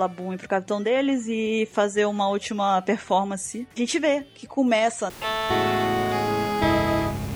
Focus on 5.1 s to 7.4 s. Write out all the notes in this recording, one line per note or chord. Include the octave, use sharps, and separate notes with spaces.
A3
E2 A2 C#3 G#3 F#4
G#4
F#1 C#2 G#2 E3 E4 A4 D#5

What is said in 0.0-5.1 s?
Labum e pro capitão deles e fazer uma última performance, a gente vê que começa,